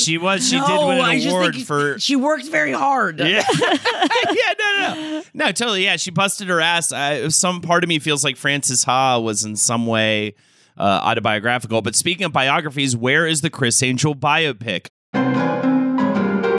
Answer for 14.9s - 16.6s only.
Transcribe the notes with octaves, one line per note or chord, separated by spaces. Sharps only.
C2 B3 C4 C5 F#5 C6
E3 F3 B4 D5 G#5
C4
E2 G2 B2 G#3 C#5 B5
G2 G3 G#3 A#3 F4
F#4 G4 A#4 C5 F5 G5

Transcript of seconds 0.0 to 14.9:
She was. She did No, win I an just award for. she worked very hard. yeah, yeah, no, no, no, no, totally. Yeah, she busted her ass. I, some part of me feels like Frances Ha was in some way uh, autobiographical. But speaking of biographies, where is the Criss Angel biopic?